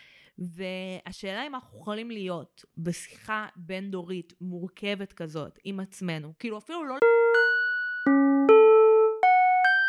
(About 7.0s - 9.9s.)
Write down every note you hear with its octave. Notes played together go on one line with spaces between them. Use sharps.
A#4
F#6
C#4
A4
F#5
G6